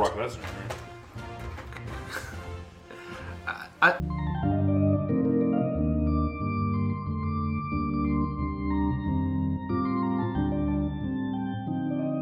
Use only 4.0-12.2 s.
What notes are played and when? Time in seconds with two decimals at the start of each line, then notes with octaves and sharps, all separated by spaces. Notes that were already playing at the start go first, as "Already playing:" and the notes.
Already playing: D2 D3 F3
4.10 C6
4.18 A#5
4.27 A5
4.35 G5
4.43 G2 D3 G3 D4 F5
4.52 D#5
4.68 D5
4.76 D#5
4.92 D5
5.09 C3 F3 A3 C4 D#4 A#4
5.25 A#4
5.41 D5
5.53 F5
5.57 D#5
5.75 D#2 D#3 A#3 D4
6.07 D6
6.40 G2 D3 G3 A#3
6.74 C6
6.90 C6
7.06 F2 D3 A3 C6
7.23 D6
7.72 D2 D3 G3 A#3 D4
7.94 D6
8.04 C6
8.38 D2 C3 G3 D4
8.70 A#5
9.04 F2 D#3 G3 C4
9.69 A2 G3 C4 F4 D6
9.85 C6
10.03 A#5
10.19 A5
10.35 D2 D3 G3 D4 G5
10.52 D5
10.68 A5
11.01 A2 G3 C4
11.33 G5
11.67 D3 F3 C4 D#4
11.90 D5
11.99 D#5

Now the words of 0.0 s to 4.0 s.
Brock Lesnar. I,